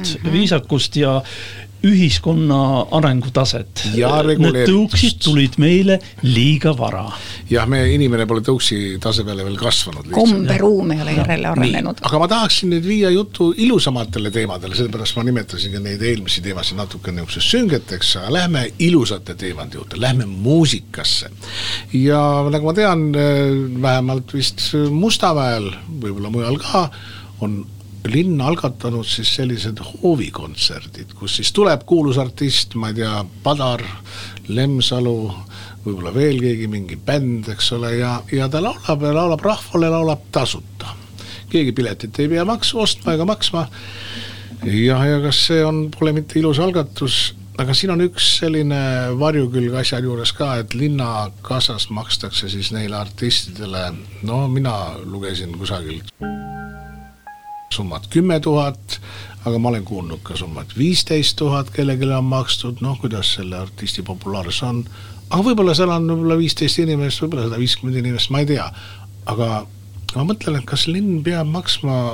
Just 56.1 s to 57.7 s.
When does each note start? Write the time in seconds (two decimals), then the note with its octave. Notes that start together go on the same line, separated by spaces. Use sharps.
56.20 B1 D3 G#3 G5 F6 G6
57.27 G#5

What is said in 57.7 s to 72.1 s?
summat kümme tuhat, aga ma olen kuulnud ka summat viisteist tuhat, kellelegi on makstud, noh, kuidas selle artisti populaarsus on. aga võib-olla seal on võib-olla viisteist inimest, võib-olla sada viiskümmend inimest, ma ei tea. aga ma mõtlen, et kas linn peab maksma